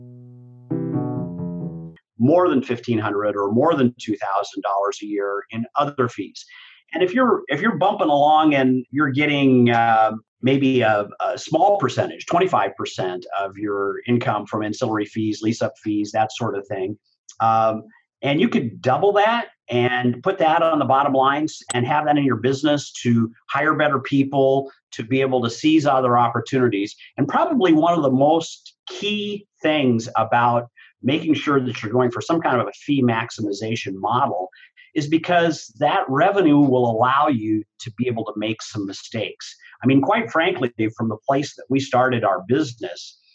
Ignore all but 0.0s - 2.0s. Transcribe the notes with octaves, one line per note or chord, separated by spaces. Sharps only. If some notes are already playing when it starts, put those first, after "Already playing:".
Already playing: B2
C3 E3
B2 D3
F2
F2
E2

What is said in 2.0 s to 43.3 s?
more than 1,500 or more than $2,000 a year in other fees. And if you're if you're bumping along and you're getting uh, maybe a, a, small percentage, 25% of your income from ancillary fees, lease up fees, that sort of thing, um, and you could double that and put that on the bottom lines and have that in your business to hire better people, to be able to seize other opportunities. And probably one of the most key things about making sure that you're going for some kind of a fee maximization model is because that revenue will allow you to be able to make some mistakes. I mean, quite frankly, from the place that we started our business,